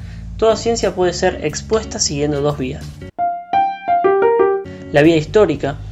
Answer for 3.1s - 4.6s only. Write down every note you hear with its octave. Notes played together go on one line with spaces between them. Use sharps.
F5
G5
F5
G4
A#4
G4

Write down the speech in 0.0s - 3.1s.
Toda ciencia puede ser expuesta siguiendo dos vías.